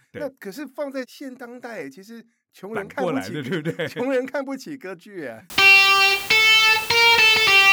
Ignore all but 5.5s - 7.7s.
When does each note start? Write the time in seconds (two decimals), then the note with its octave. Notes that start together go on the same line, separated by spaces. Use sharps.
5.59 G4
6.31 A4
6.91 A#4
7.19 A4
7.37 A4
7.48 G4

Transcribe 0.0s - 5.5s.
对，那可是放在现当代，其实穷人看不起，对不对？穷人看不起歌剧啊。